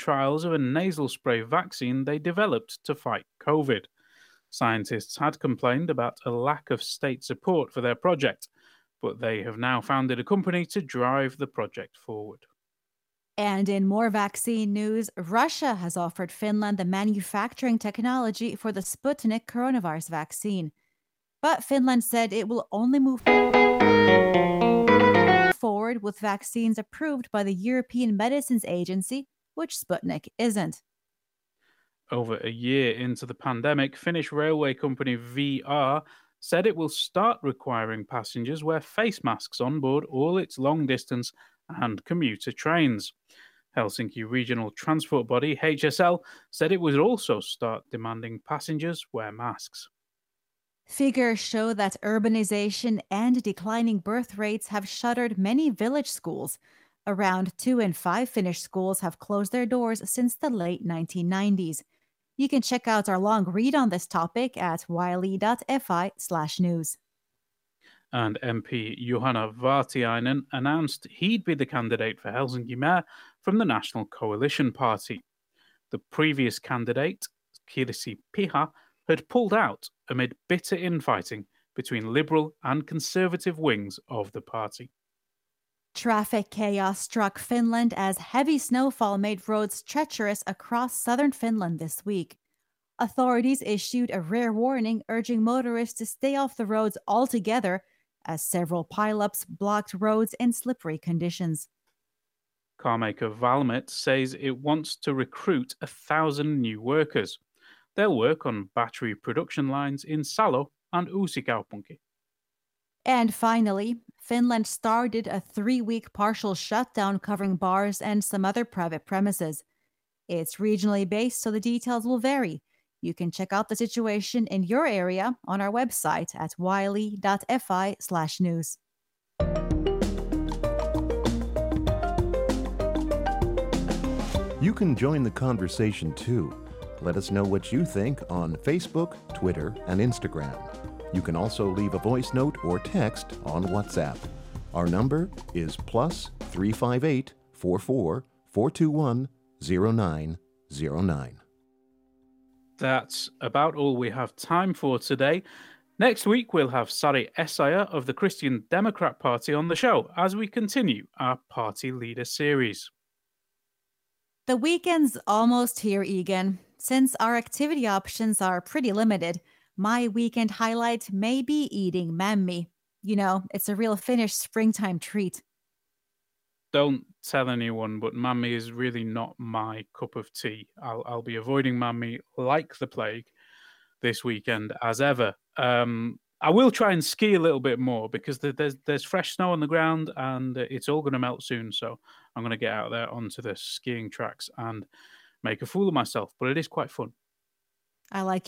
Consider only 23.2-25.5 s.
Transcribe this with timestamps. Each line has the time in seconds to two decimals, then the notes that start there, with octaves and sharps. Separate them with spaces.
23.27 B3 G#4
23.54 B3 G#4
23.81 G#2 A#4
24.08 F#3
24.34 F3
24.61 A#3
24.88 G#2 B4
25.01 B4
25.15 F3 A#4
25.28 F#4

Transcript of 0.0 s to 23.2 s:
trials of a nasal spray vaccine they developed to fight COVID. Scientists had complained about a lack of state support for their project, but they have now founded a company to drive the project forward. And in more vaccine news, Russia has offered Finland the manufacturing technology for the Sputnik coronavirus vaccine. But Finland said it will only move